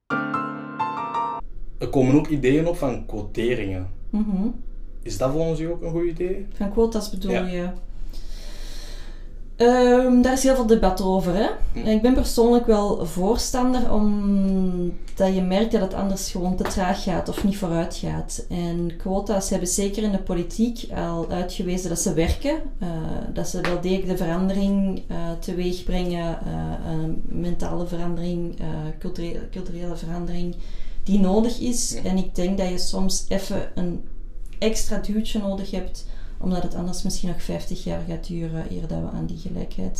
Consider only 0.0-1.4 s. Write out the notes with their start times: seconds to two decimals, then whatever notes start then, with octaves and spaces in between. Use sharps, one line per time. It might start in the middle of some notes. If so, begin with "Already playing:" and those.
0.10 D3 A3 C4 D6 F6
0.34 C6 E6
0.79 A5 C6
0.97 A#5 D6
1.14 A#5 D6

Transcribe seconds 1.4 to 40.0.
er komen ook ideeën op van quoteringen. Mhm. Is dat volgens u ook een goed idee? Van quota's bedoel Ja. je? Ehm, daar is heel veel debat over. Hè? Hm. Ik ben persoonlijk wel voorstander omdat je merkt dat het anders gewoon te traag gaat of niet vooruit gaat. En quota's hebben zeker in de politiek al uitgewezen dat ze werken. eh, dat ze wel degelijk de verandering eh teweeg brengen, eh, mentale verandering, culturele, culturele verandering die nodig is. En ik denk dat je soms even een extra duwtje nodig hebt, omdat het anders misschien nog 50 jaar gaat duren eer dat we aan die gelijkheid